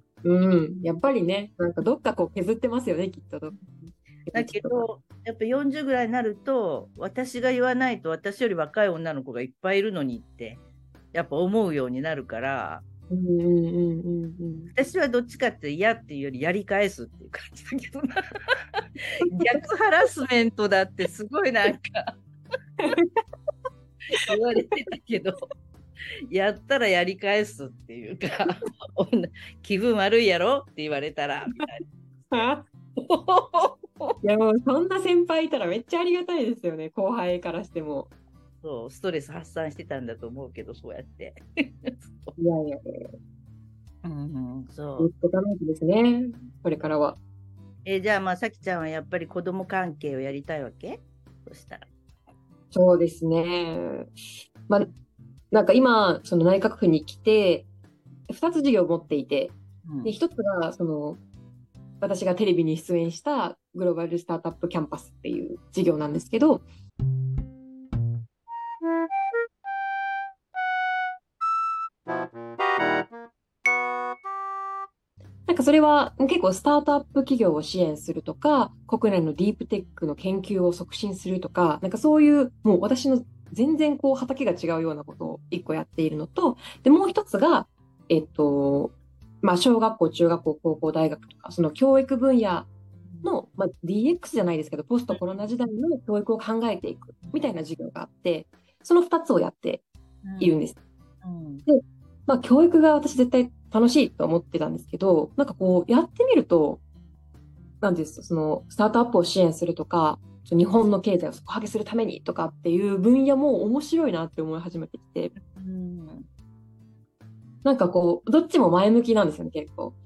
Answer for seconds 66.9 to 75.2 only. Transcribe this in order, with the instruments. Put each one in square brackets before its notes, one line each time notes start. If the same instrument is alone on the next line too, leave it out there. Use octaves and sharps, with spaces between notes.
[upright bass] C3
C4
A#2
[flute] A#5
E4
G5
A#4
[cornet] G5
F#5
[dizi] E6
[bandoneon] B2 F3 B3 E4
A#2
F#4 G4 B4 D#5 F5 A#5
A#2 D#3 G3 E4 F#5 A#5
A#3
[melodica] B3 F#4 [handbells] C#7
[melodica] G4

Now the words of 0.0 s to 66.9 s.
うん、やっぱりね、なんかどっかこう削ってますよね、きっと。だけど、やっぱ40ぐらいになると、私が言わないと私より若い女の子がいっぱいいるのにって、やっぱ思うようになるから、うんうんうんうんうん。私はどっちかって嫌っていうよりやり返すっていう感じだけどな。逆ハラスメントだってすごいなんか言われてたけど、やったらやり返すっていうか、女気分悪いやろって言われたら、みたいあないやもうそんな先輩いたらめっちゃありがたいですよね、後輩からしても。そう、ストレス発散してたんだと思うけど、そうやって。いやいや、うんうん、そう。ですね、これからは。えじゃあ、まあ、さきちゃんはやっぱり子供関係をやりたいわけ？そしたら。そうですね。まあ、なんか今、その内閣府に来て、2つ事業を持っていて、うん。で、1つが、その、私がテレビに出演したグローバルスタートアップキャンパスっていう事業なんですけど、